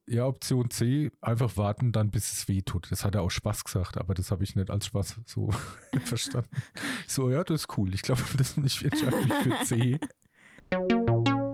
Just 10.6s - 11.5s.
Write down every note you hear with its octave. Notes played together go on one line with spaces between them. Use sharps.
F#3
A#3
A#2
C#4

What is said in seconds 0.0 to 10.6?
ja, Option C, einfach warten, dann bis es weh tut. Das hat er auch Spaß gesagt, aber das habe ich nicht als Spaß so verstanden. So, ja, das ist cool. Ich glaube, das ich entscheide mich für C.